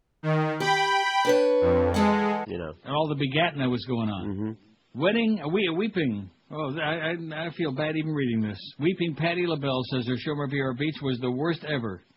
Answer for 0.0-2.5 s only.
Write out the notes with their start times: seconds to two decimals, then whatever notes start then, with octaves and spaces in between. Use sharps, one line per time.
0.23 D#3
0.60 G4 G5 B5
1.25 D4 B4 C#5
1.61 F2
1.94 E3 G#3 A4 F#5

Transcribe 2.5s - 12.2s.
You know. and all the begatting that was going on. Mm-hmm. Wedding, a we, weeping. Oh, I, I, I feel bad even reading this. Weeping Patti LaBelle says her show Beach was the worst ever.